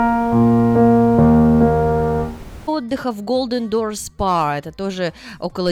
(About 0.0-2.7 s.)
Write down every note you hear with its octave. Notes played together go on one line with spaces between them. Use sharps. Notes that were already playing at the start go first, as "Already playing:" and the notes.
Already playing: A#3 A#4
A#2
A#3
D#2
A#3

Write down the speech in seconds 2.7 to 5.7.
отдыха в Golden Door Spa. Это тоже около